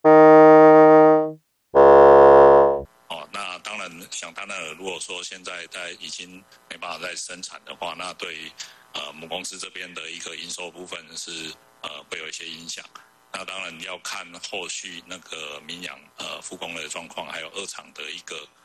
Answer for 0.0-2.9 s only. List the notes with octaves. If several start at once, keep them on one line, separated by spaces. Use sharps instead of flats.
D#3
C#2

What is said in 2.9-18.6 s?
哦，那当然，想当然了。如果说现在在已经没办法再生产的话，那对呃母公司这边的一个营收部分是呃会有一些影响。那当然要看后续那个民养呃复工的状况，还有二厂的一个